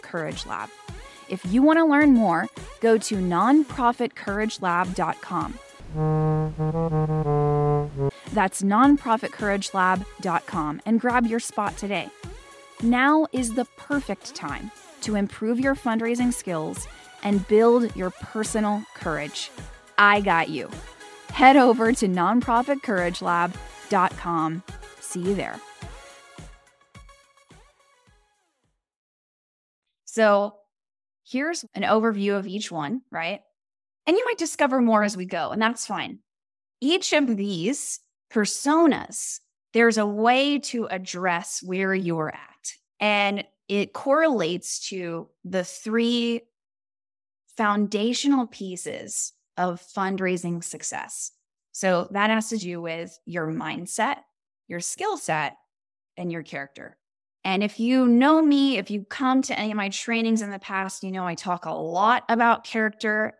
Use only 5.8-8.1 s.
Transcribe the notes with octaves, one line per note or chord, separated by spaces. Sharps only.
D#3
D#3
E3
D#3
D#3
D3
C#3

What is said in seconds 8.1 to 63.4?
That's nonprofitcouragelab.com and grab your spot today. Now is the perfect time to improve your fundraising skills and build your personal courage. I got you. Head over to nonprofitcouragelab.com. See you there. So, here's an overview of each one, right? And you might discover more as we go, and that's fine. Each of these personas, there's a way to address where you're at. And it correlates to the three foundational pieces of fundraising success. So that has to do with your mindset, your skill set, and your character. And if you know me, if you come to any of my trainings in the past, you know I talk a lot about character.